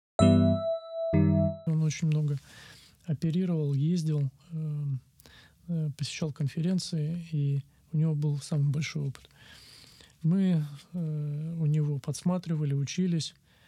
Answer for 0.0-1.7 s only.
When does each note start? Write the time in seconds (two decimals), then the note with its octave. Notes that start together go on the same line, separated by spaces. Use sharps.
0.19 G2 E3 G3 B3 E5
1.13 F#2 D#3 G3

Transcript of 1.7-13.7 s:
он очень много оперировал, ездил, э, э, посещал конференции, и у него был самый большой опыт. Мы э, у него подсматривали, учились,